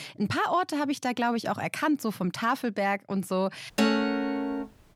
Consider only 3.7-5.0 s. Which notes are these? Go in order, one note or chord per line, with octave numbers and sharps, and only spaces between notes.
A3 C#4 A#4 F#5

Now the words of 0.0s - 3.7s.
Ein paar Orte habe ich da, glaube ich, auch erkannt, so vom Tafelberg und so.